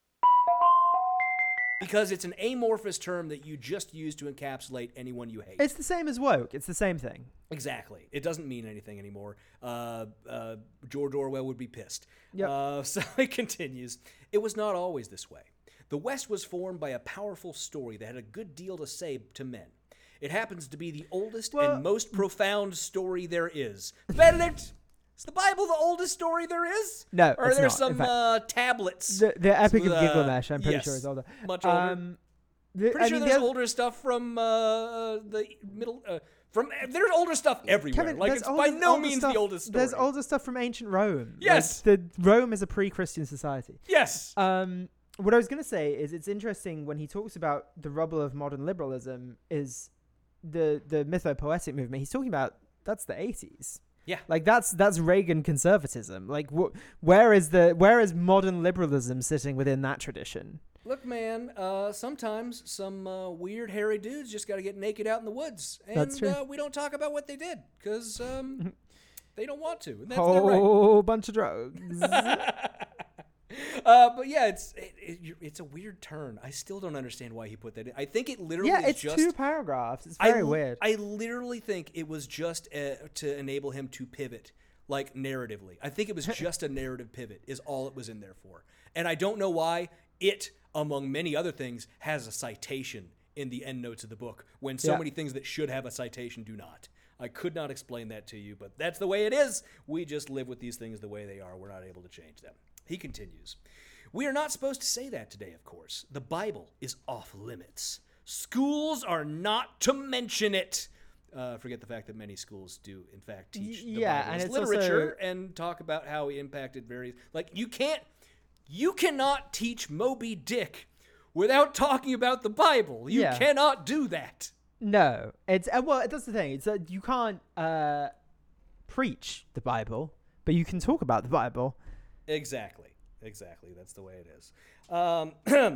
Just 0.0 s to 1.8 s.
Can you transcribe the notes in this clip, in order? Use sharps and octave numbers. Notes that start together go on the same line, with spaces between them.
B5
F5
C6
F#5
C7
C7
B6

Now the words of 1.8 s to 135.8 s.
Because it's an amorphous term that you just use to encapsulate anyone you hate. It's the same as woke. It's the same thing. Exactly. It doesn't mean anything anymore. Uh, uh, George Orwell would be pissed. Yep. Uh, so it continues. It was not always this way. The West was formed by a powerful story that had a good deal to say to men. It happens to be the oldest Well- and most profound story there is. Benedict, is the Bible the oldest story there is? No, or are it's there not, some fact. uh, tablets? The, the Epic of Uh, Gilgamesh, I'm pretty yes, sure is older. much older. Um, the, Pretty I sure mean, there's the- older stuff from uh, the middle. Uh, from there's older stuff everywhere. Kevin, like it's by no means stuff, the oldest story. There's older stuff from ancient Rome. Like, Yes. the Rome is a pre-Christian society. Yes. Um, what I was going to say is it's interesting when he talks about the rubble of modern liberalism is the the mythopoetic movement. He's talking about that's the 80s. Yeah. Like that's that's Reagan conservatism. Like wh- where is the where is modern liberalism sitting within that tradition? Look, man. Uh, sometimes some uh, weird hairy dudes just got to get naked out in the woods, and. Uh, we don't talk about what they did because um, they don't want to. And that's their right. Whole bunch of drugs. Uh, but yeah, it's it, it, it's a weird turn. I still don't understand why he put that in. I think it literally yeah, is it's just two paragraphs. It's very I, weird. I literally think it was just uh, to enable him to pivot, like narratively. I think it was just a narrative pivot, is all it was in there for. And I don't know why it, among many other things, has a citation in the end notes of the book when so Yeah. many things that should have a citation do not. I could not explain that to you, but that's the way it is. We just live with these things the way they are. We're not able to change them. He continues We are not supposed to say that today, of course. The Bible is off limits. Schools are not to mention it. Uh, forget the fact that many schools do, in fact, teach the yeah, Bible and it's literature also- and talk about how it impacted various. Like, you can't, you cannot teach Moby Dick without talking about the Bible. You Yeah. cannot do that. No, it's uh, well. That's the thing. It's that you can't uh, preach the Bible, but you can talk about the Bible. Exactly. Exactly. That's the way it is. Um,